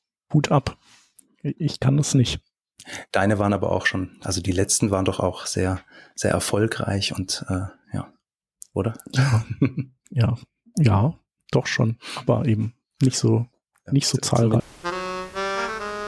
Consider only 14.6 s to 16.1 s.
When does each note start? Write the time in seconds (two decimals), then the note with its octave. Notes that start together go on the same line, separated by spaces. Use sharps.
14.85 F3
14.92 F#3
15.35 G3
15.57 A#3
15.67 A3
15.80 G#3